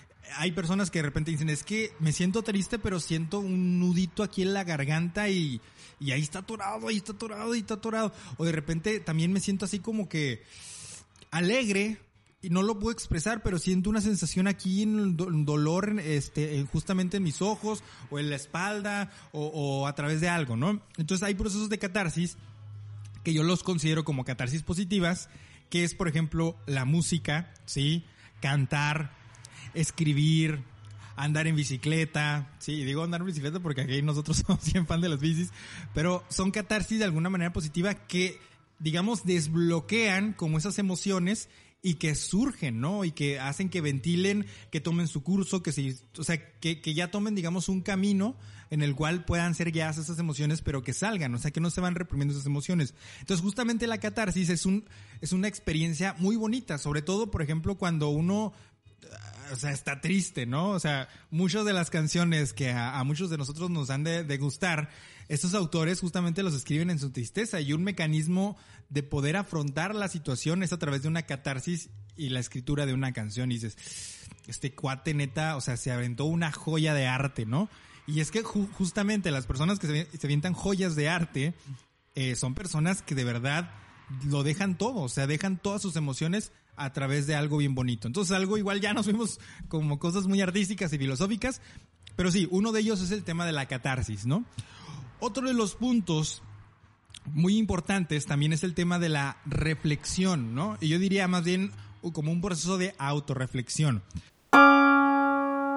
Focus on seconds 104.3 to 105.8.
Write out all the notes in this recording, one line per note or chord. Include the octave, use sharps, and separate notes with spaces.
C#4 D6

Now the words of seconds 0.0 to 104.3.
Hay personas que de repente dicen, es que me siento triste, pero siento un nudito aquí en la garganta y, y ahí está atorado, ahí está atorado, ahí está atorado. O de repente también me siento así como que alegre, y no lo puedo expresar, pero siento una sensación aquí en el dolor, este, justamente en mis ojos, o en la espalda, o, o, a través de algo, ¿no? Entonces hay procesos de catarsis que yo los considero como catarsis positivas, que es, por ejemplo, la música, ¿sí? Cantar, escribir, andar en bicicleta, sí, digo andar en bicicleta porque aquí nosotros somos bien fan de las bicis, pero son catarsis de alguna manera positiva que, digamos, desbloquean como esas emociones y que surgen, ¿no? Y que hacen que ventilen, que tomen su curso, que se, o sea, que, que ya tomen, digamos, un camino en el cual puedan ser guiadas esas emociones, pero que salgan, o sea, que no se van reprimiendo esas emociones. Entonces, justamente la catarsis es un, es una experiencia muy bonita, sobre todo, por ejemplo, cuando uno o sea, está triste, ¿no? O sea, muchas de las canciones que a, muchos de nosotros nos han de, gustar, estos autores justamente los escriben en su tristeza y un mecanismo de poder afrontar la situación es a través de una catarsis y la escritura de una canción y dices, este cuate neta, o sea, se aventó una joya de arte, ¿no? Y es que justamente las personas que se, se avientan joyas de arte eh, son personas que de verdad lo dejan todo, o sea, dejan todas sus emociones a través de algo bien bonito. Entonces algo igual ya nos vimos como cosas muy artísticas y filosóficas, pero sí, uno de ellos es el tema de la catarsis, ¿no? Otro de los puntos muy importantes también es el tema de la reflexión, ¿no? Y yo diría más bien como un proceso de autorreflexión.